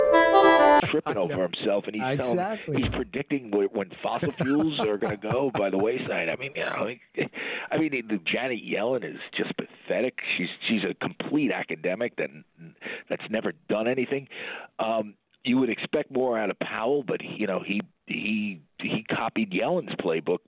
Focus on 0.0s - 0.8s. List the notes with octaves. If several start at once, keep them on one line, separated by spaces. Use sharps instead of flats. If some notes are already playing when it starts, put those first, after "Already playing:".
Already playing: A4 C5 D5
E4
G4
E4 A5
D4